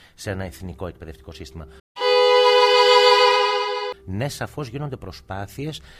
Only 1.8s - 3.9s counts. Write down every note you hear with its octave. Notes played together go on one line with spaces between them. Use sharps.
G#4 B4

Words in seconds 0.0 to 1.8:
σε ένα εθνικό εκπαιδευτικό σύστημα.